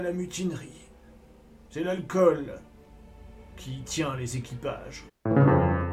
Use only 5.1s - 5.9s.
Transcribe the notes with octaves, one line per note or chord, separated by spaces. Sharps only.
A2
E3
C#3
G2
F2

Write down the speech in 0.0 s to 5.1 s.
la mutinerie. C'est l'alcool qui tient les équipages,